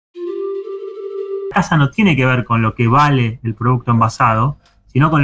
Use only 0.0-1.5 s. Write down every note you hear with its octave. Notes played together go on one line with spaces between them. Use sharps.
F4
G4
G4
A4
G4
A4
G4
A4
G4
A4
G4